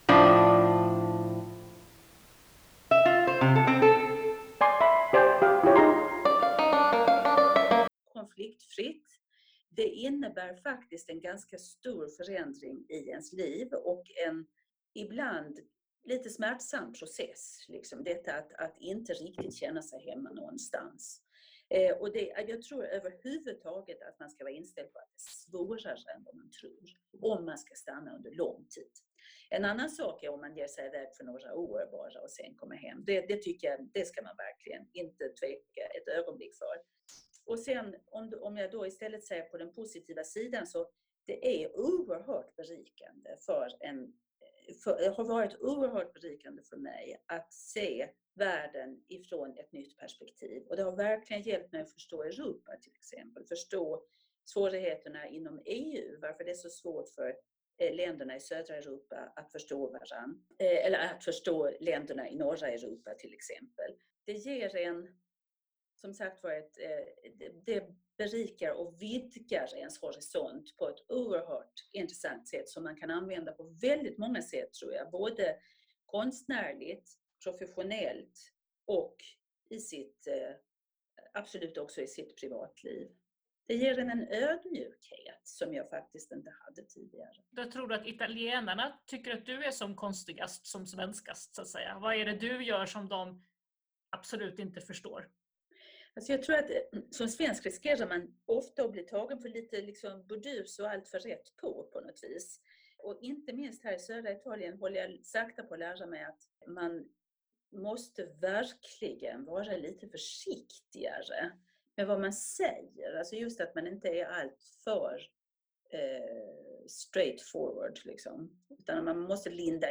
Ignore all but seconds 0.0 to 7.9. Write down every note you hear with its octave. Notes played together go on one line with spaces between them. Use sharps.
A2 F3 D4
E5
F4
C5
C3
A4
C4
A4
D5 G#5 C6 D6
E5 B5
G4 C5 D5 G5 G#5
G4 F5
E4 F4 G4 C#5
D#4 G#4 A#5 C6
D5
F5
D#4
D4
A#3
F5
D4
D5
E5
A#3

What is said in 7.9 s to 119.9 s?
konfliktfritt. Det innebär faktiskt en ganska stor förändring i ens liv och en ibland lite smärtsam process. Liksom detta att, att inte riktigt känna sig hemma någonstans. Eh, och det, jag tror överhuvudtaget att man ska vara inställd på att det är svårare än vad man tror, om man ska stanna under lång tid. En annan sak är om man ger sig iväg för några år bara och sen kommer hem. Det, det tycker jag, det ska man verkligen inte tveka ett ögonblick för. Och sen om, om jag då istället säger på den positiva sidan så det är oerhört berikande för en för, har varit oerhört berikande för mig att se världen ifrån ett nytt perspektiv. Och det har verkligen hjälpt mig att förstå Europa till exempel, förstå svårigheterna inom EU, varför det är så svårt för eh, länderna i södra Europa att förstå varandra. Eh, eller att förstå länderna i norra Europa till exempel. Det ger en, som sagt var, ett, eh, det berikar och vidgar ens horisont på ett oerhört intressant sätt som man kan använda på väldigt många sätt tror jag. Både konstnärligt, professionellt och i sitt, eh, absolut också i sitt privatliv. Det ger en en ödmjukhet som jag faktiskt inte hade tidigare. Jag tror du att italienarna tycker att du är som konstigast som svenskast, så att säga? Vad är det du gör som de absolut inte förstår? Alltså jag tror att eh, mm, som svensk riskerar man ofta att bli tagen för lite liksom burdus och allt för rätt på, på något vis. Och inte minst här i södra Italien håller jag sakta på att lära mig att man måste verkligen vara lite försiktigare med vad man säger. Alltså just att man inte är alltför eh, straight forward. Liksom. Utan man måste linda